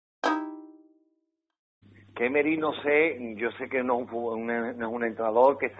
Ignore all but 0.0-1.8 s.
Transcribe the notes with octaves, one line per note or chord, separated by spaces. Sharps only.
D#4 E4 G4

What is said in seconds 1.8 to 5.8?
que Emery no sé, yo sé que no es un, es un entrenador que se